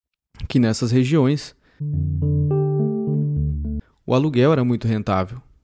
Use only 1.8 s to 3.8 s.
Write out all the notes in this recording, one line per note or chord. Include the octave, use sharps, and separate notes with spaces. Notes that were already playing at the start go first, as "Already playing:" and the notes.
Already playing: D3
F2
D3
G4
A3
D3
D2
A3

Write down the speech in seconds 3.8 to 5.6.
o aluguel era muito rentável.